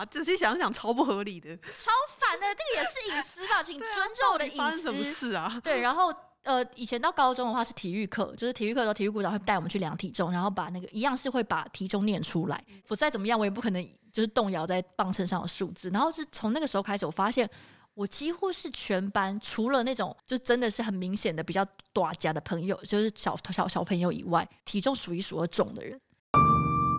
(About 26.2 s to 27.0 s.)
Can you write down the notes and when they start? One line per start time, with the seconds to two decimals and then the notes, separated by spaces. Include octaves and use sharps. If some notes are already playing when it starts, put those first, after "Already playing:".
26.34 F1 D#2 D#3 A3 D6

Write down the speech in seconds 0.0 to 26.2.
仔细想想，超不合理的，超烦的，这个也是隐私吧？请尊重我的隐私。什么事啊？对，然后。呃，以前到高中的话是体育课，就是体育课的时候，体育股长会带我们去量体重，然后把那个一样是会把体重念出来。我再怎么样，我也不可能就是动摇在磅秤上的数字。然后是从那个时候开始，我发现我几乎是全班除了那种就真的是很明显的比较大家的朋友，就是小小小朋友以外，体重数一数二重的人。